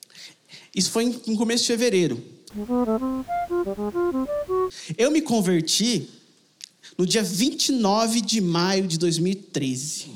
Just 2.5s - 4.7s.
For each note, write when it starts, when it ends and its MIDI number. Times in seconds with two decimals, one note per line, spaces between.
2.54 2.65 56
2.67 2.84 59
2.86 2.99 57
3.00 3.21 60
3.27 3.44 77
3.49 3.62 65
3.65 3.72 55
3.76 3.89 56
3.93 4.10 65
4.12 4.24 60
4.27 4.42 74
4.48 4.64 66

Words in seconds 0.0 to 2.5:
isso foi no começo de fevereiro.